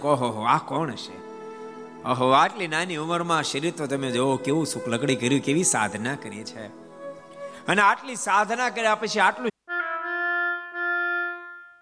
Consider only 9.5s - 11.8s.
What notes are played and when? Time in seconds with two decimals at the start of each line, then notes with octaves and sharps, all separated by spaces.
9.69 F4
9.80 E4
10.03 F4
10.74 F4